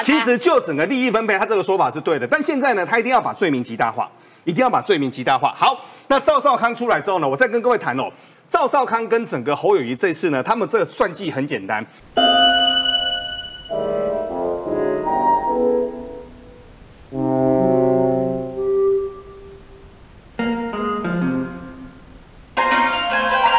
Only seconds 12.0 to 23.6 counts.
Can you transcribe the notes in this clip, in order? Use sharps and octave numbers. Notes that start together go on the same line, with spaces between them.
C4 D#5 F5 F#6
D#2 A2 G3 G#3 A#3 E5
F2
D3 F#3 G#3 C#4 D#4 E4
G1 E2 G5 A#5
B3 C#4 E4 G#4 A4 B4
C3 D#4
F#3
G4
A#3
G#3
F3
C3
F4 C5 G#5 A#5
C4 C#4 D#4 F4
F5
A3 C5 G#5
B4 C5 G5
A#5 B5 F6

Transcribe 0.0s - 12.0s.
其实就整个利益分配，他这个说法是对的。但现在呢，他一定要把罪名极大化，一定要把罪名极大化。好，那赵少康出来之后呢，我再跟各位谈哦。赵少康跟整个侯友谊这次呢，他们这个算计很简单，